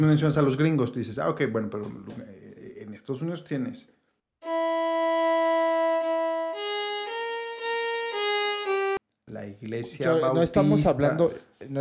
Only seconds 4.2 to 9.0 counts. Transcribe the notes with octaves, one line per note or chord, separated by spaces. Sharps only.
E4
E4
G#4
A#4
A#4
G#4
G4